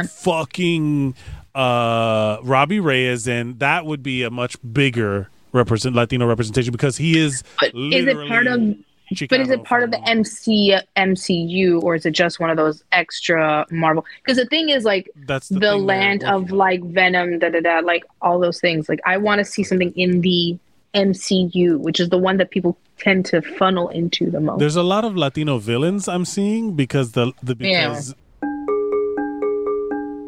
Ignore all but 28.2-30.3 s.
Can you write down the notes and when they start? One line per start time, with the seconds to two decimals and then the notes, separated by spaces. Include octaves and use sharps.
28.43 D4
28.68 G#4
28.92 G#4
29.18 D4
29.42 G#4
29.67 G#4
29.91 D4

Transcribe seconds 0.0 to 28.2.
fucking uh, Robbie Reyes in, that would be a much bigger represent Latino representation because he is. But is it part of? But is it part of the MC MCU or is it just one of those extra Marvel? Because the thing is, like That's the, the, land of on. like Venom, da da da, like all those things. Like I want to see something in the MCU, which is the one that people tend to funnel into the most. There's a lot of Latino villains I'm seeing because the the Yeah.